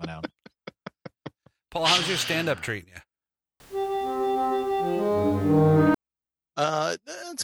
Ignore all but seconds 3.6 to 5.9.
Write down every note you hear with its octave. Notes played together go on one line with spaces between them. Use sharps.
G4
G4
C4
G4
C4
G4
G4
F3
G#3
G2
G2
D#3
G2
D#4